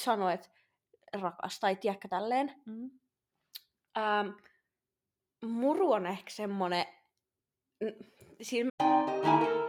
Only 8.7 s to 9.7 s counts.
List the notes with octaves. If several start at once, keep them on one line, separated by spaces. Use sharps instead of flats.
C4 D#4 D5 G5 G#5
G4 D#5
D#3 A3 A#3 E4 G#5
A4 A#4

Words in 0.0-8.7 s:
sanoa, että rakas tai tiedäkö tälleen. mm. Ähm, muru on ehkä semmonen, n- si-